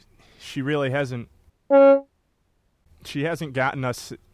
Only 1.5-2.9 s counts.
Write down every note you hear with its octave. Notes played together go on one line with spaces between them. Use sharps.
C#4